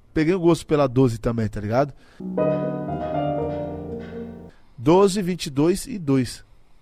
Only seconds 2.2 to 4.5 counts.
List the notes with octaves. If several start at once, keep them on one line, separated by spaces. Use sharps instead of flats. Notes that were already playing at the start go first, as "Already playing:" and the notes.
Already playing: B1
D3 B4 D#5
B3
D#2 F5
D#5
D3 D5 F5
F1 A#4 D5
F1
A#3
A#3